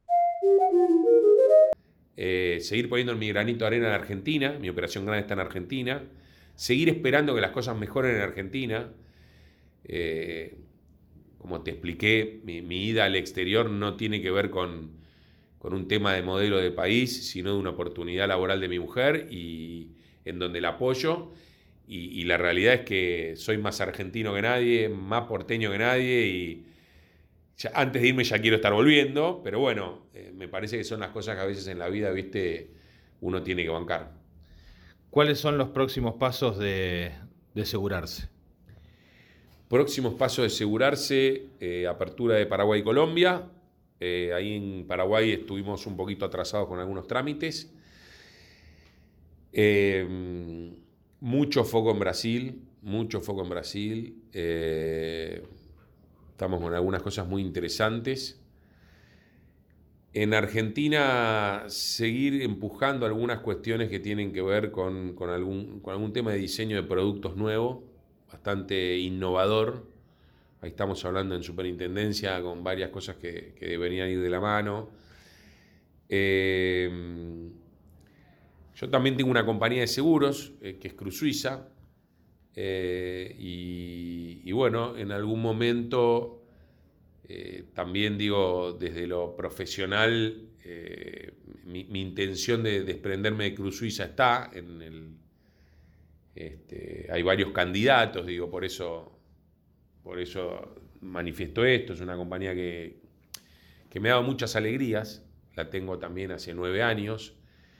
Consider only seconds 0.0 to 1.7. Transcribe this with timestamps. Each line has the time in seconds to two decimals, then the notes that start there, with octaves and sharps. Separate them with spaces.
0.09 F5
0.42 G4
0.60 F#5
0.71 F4
0.89 E4
1.05 A#4
1.22 G#4
1.37 C5
1.49 D#5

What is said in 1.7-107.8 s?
eh, seguir poniendo mi granito de arena en Argentina, mi operación grande está en Argentina, seguir esperando que las cosas mejoren en Argentina. Como te expliqué, mi, ida al exterior no tiene que ver con, un tema de modelo de país, sino de una oportunidad laboral de mi mujer y en donde la apoyo. Y, la realidad es que soy más argentino que nadie, más porteño que nadie y antes de irme ya quiero estar volviendo, pero bueno, eh, me parece que son las cosas que a veces en la vida, viste, uno tiene que bancar. ¿Cuáles son los próximos pasos de, asegurarse? Próximos pasos de asegurarse, eh, apertura de Paraguay y Colombia. Eh, ahí en Paraguay estuvimos un poquito atrasados con algunos trámites. mucho foco en Brasil, mucho foco en Brasil. Estamos con algunas cosas muy interesantes. En Argentina, seguir empujando algunas cuestiones que tienen que ver con, algún, algún tema de diseño de productos nuevos, bastante innovador. Ahí estamos hablando en superintendencia con varias cosas que, deberían ir de la mano. Eh, yo también tengo una compañía de seguros, eh, que es Cruz Suiza, eh, y, bueno, en algún momento, también digo, desde lo profesional, mi, intención de desprenderme de Cruz Suiza está en el... Este, hay varios candidatos, digo, por eso, por eso manifiesto esto. Es una compañía que, que me ha dado muchas alegrías, la tengo también hace nueve años.